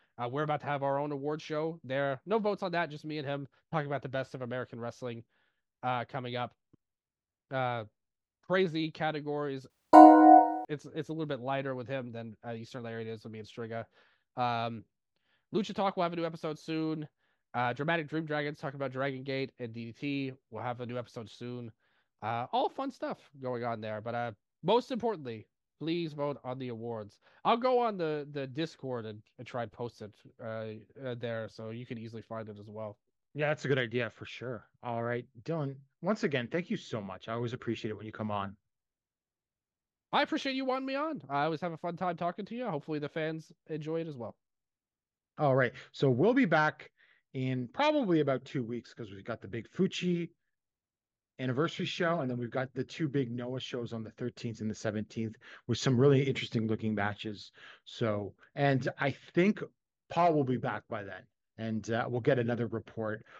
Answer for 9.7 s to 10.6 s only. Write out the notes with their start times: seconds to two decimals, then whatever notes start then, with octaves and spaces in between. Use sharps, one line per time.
9.93 D#4 B4 C5 F5 F#5 A#5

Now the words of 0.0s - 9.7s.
Uh, we're about to have our own award show. There, no votes on that, just me and him talking about the best of American wrestling uh, coming up. Crazy categories.